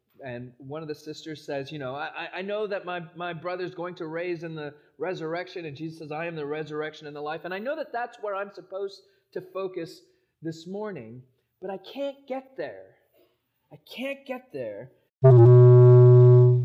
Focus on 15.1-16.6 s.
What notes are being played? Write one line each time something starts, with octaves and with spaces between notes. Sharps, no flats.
C3
B2
A#2
B2